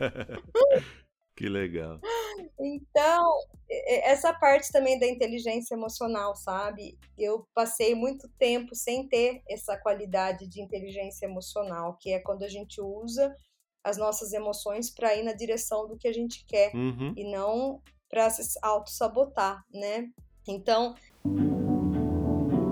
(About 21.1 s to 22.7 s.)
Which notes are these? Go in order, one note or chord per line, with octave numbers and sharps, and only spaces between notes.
G2
D3 F#3 B3
G2
D3 F#3 B3
E2
B2 A3 D4
E2
B2 A3 D4
C#3
F#3 B3 E4 G4